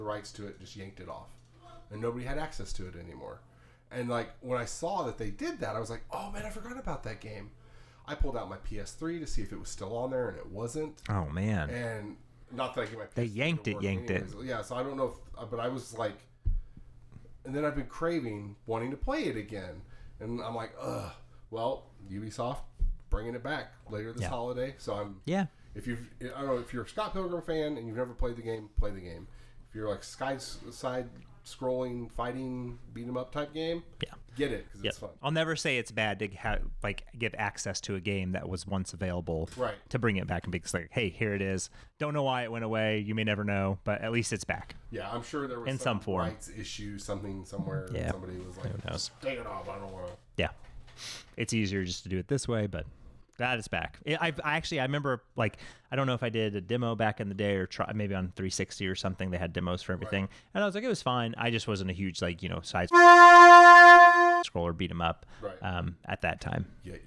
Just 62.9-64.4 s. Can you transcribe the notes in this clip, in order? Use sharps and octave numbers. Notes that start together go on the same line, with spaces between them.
F4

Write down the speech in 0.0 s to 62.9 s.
the rights to it, just yanked it off, and nobody had access to it anymore. And like when I saw that they did that, I was like, oh man, I forgot about that game. I pulled out my PS3 to see if it was still on there, and it wasn't. oh man. And not that I get my PS3 They yanked it, yanked it. Yeah, so I don't know if, but I was like, and then I've been craving wanting to play it again, and I'm like, ugh. Well, Ubisoft bringing it back later this Yeah. holiday, so I'm yeah. if you've I don't know if you're a Scott Pilgrim fan and you've never played the game, play the game. if you're like sky side scrolling fighting beat 'em up type game, Yeah. get it because Yep. it's fun. I'll never say it's bad to ha- like give access to a game that was once available, Right. To bring it back and be like, hey, here it is. Don't know why it went away. You may never know, but at least it's back. Yeah, I'm sure there was In some form. rights issue, something somewhere. Yeah. somebody was like, Who knows? "Take it off. I don't want to." Yeah, it's easier just to do it this way, but that is back. I- I've I actually I remember like I don't know if I did a demo back in the day or try maybe on 360 or something. They had demos for everything, Right. and I was like, it was fine. I just wasn't a huge like you know side